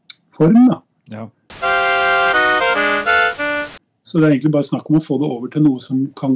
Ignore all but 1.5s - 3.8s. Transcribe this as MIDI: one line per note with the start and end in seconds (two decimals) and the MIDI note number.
1.63 2.33 67
1.63 2.33 72
1.63 2.33 77
2.33 2.57 63
2.33 2.57 66
2.33 2.57 71
2.60 2.72 70
2.60 2.72 72
2.60 2.72 77
2.75 2.99 56
2.75 2.99 62
3.06 3.27 69
3.06 3.27 71
3.06 3.27 77
3.39 3.62 62